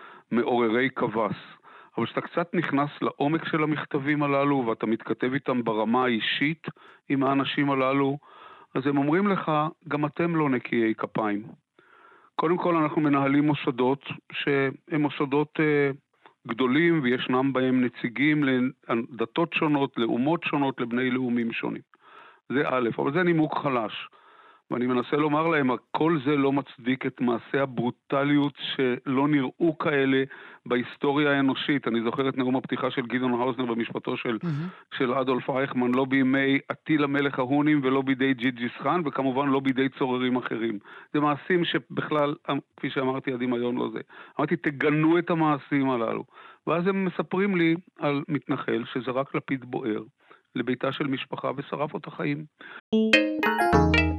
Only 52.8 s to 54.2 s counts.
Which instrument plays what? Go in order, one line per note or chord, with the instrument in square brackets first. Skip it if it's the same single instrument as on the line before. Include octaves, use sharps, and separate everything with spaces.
[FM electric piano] A3
[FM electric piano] D#4 [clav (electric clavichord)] C5 C#5 D#5
[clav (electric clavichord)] A3 G#4 [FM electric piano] A#5 F#6
[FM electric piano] F4 F5 G#5
[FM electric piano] E2 D#4 G#4 [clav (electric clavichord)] C#3 A3
[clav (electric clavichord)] A#4 E5